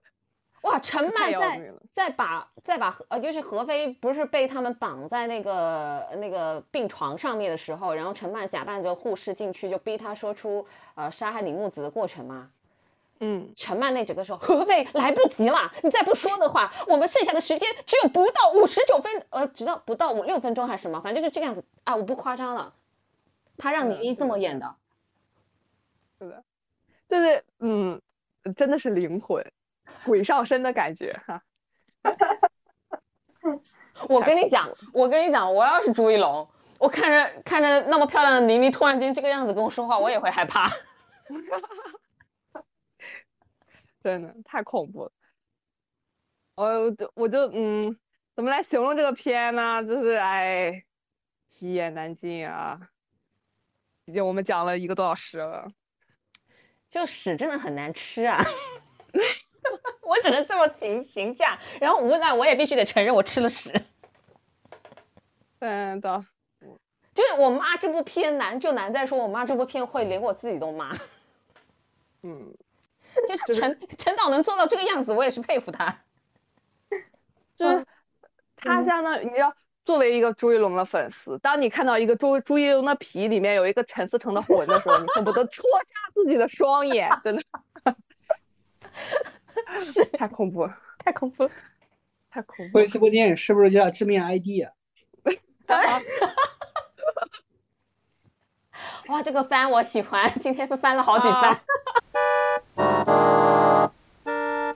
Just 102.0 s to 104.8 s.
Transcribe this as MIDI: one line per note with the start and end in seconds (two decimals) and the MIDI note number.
102.15 102.56 71
102.15 102.56 74
102.15 102.56 80
102.78 103.02 44
102.78 103.02 50
102.78 103.02 55
102.78 103.02 57
102.78 103.02 66
102.78 103.02 82
103.07 103.85 46
103.07 103.85 51
103.07 103.85 56
103.07 103.85 58
103.07 103.85 62
103.07 103.85 68
104.27 104.71 62
104.27 104.71 70
104.27 104.71 81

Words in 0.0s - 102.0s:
哇，陈曼在在把在把呃，就是何非不是被他们绑在那个那个病床上面的时候，然后陈曼假扮着护士进去，就逼他说出呃杀害李木子的过程吗？嗯，陈曼那整个说何非来不及了，你再不说的话，我们剩下的时间只有不到五十九分，呃，直到不到五六分钟还是什么，反正就是这个样子啊，我不夸张了。他让倪妮这么演的，是的，就是嗯，真的是灵魂鬼上身的感觉哈。我跟你讲，我跟你讲，我要是朱一龙，我看着看着那么漂亮的倪妮突然间这个样子跟我说话，我也会害怕。真的太恐怖了。呃，我就我就嗯，怎么来形容这个片呢？就是哎，一言难尽啊。毕竟我们讲了一个多小时了。就屎真的很难吃啊！我只能这么评评价，然后无奈我也必须得承认我吃了屎。真的，就是我妈这部片难就难在说，我妈这部片会连我自己都骂。嗯，就是陈陈导能做到这个样子，我也是佩服他。就是他相当于你知道，作为一个朱一龙的粉丝，当你看到一个朱朱一龙的皮里面有一个陈思诚的魂的时候，你恨不得戳瞎自己的双眼，真的，是 太恐怖了，太恐怖了。太恐怖了所以。这部电影是不是就叫致命 ID 啊？哇，这个番我喜欢，今天翻了好几番